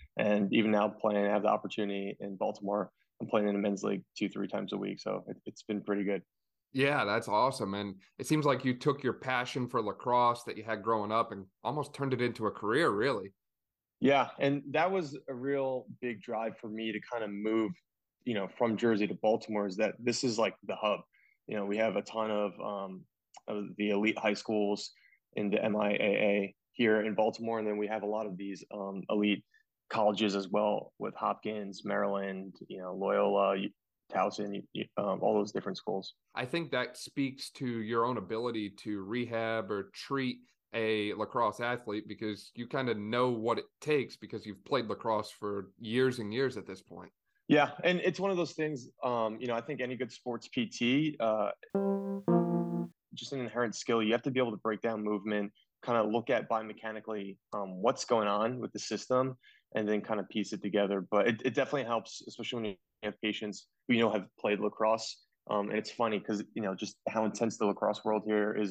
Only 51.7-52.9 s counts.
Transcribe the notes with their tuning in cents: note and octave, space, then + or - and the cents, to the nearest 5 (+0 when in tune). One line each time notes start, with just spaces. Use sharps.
G3 +10 C5 +0
F3 -20 A#3 +0 E4 +0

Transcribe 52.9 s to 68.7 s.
just an inherent skill. You have to be able to break down movement, kind of look at biomechanically um, what's going on with the system and then kind of piece it together. But it, it definitely helps, especially when you have patients who you know have played lacrosse. Um, and it's funny because you know just how intense the lacrosse world here is